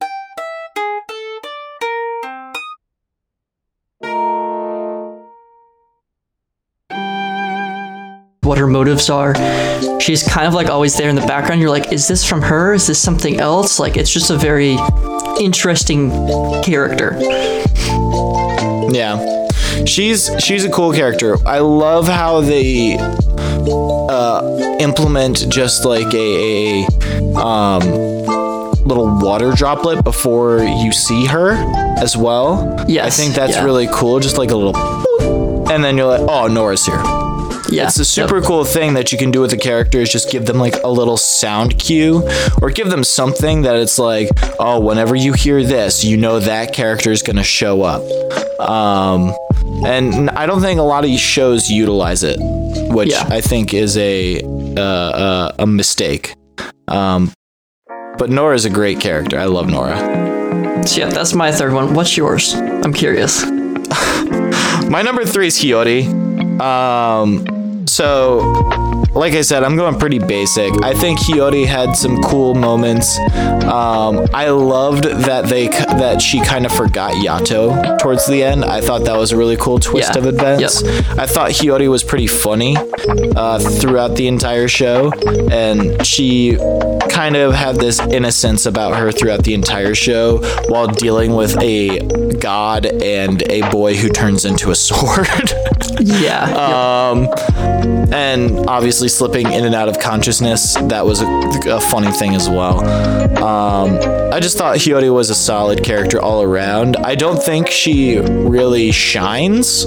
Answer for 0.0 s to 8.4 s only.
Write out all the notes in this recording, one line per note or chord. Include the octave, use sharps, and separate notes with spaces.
G5
E5
G#4
A4
D5
A#4
C4
D#6
A3 F4 A#4 D#5
G3 G5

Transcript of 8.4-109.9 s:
what her motives are. She's kind of like always there in the background. You're like, is this from her? Is this something else? Like it's just a very interesting character. Yeah. She's she's a cool character. I love how they uh, implement just like a, a um, little water droplet before you see her as well. Yes, I think that's yeah. really cool. Just like a little, and then you're like, oh, Nora's here. Yeah. It's a super Yep. cool thing that you can do with the characters. Just give them like a little sound cue, or give them something that it's like, oh, whenever you hear this, you know that character is gonna show up. Um, and I don't think a lot of shows utilize it, which Yeah. I think is a uh, uh, a mistake. Um, but Nora's a great character. I love Nora. So yeah, that's my third one. What's yours? I'm curious. My number three is Hiyori. Um, so like I said, I'm going pretty basic. I think Hiyori had some cool moments. Um, I loved that they that she kind of forgot Yato towards the end. I thought that was a really cool twist Yeah. of events. I thought Hiyori was pretty funny uh, throughout the entire show, and she kind of had this innocence about her throughout the entire show while dealing with a god and a boy who turns into a sword. Yeah. Um, and obviously slipping in and out of consciousness. That was a, a funny thing as well. Um, I just thought Hiyori was a solid character all around. I don't think she really shines